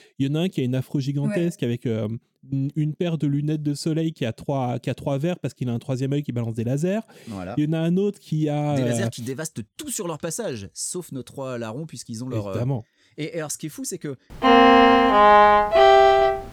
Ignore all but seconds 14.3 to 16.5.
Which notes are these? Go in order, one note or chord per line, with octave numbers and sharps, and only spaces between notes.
A#3 C4
G#3
G4 E5